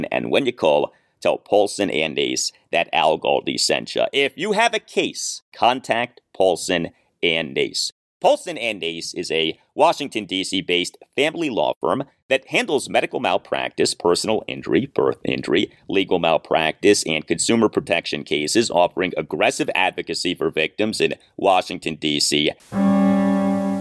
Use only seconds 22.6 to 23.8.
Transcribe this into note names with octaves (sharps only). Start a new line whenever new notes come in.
G3 C#4